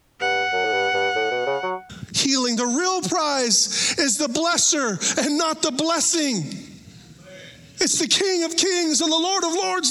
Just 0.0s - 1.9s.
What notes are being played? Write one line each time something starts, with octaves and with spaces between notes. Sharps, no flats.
G2 F#5
F#2
A2
G2
G2
A2
B2
C#3
F#3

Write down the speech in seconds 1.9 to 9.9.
healing. The real prize is the blesser and not the blessing. It's the King of Kings and the Lord of Lords.